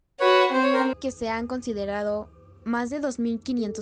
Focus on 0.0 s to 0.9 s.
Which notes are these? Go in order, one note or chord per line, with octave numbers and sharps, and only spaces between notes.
F#4 B4 C#5
C4 C5
C#5
A#4 C5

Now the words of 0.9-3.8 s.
que se han considerado más de 2.500